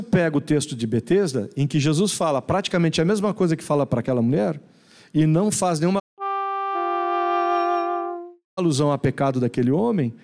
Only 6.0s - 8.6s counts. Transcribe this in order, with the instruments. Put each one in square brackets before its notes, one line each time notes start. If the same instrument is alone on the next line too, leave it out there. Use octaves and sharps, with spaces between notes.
[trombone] G4
[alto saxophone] F4